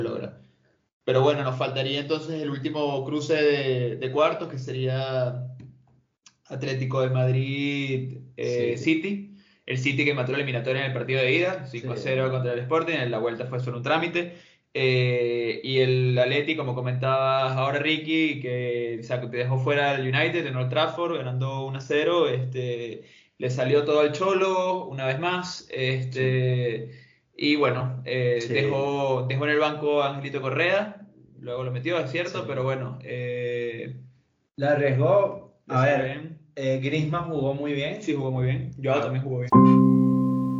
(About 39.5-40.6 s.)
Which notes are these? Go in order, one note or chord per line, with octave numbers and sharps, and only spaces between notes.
C3 G3 C4 C6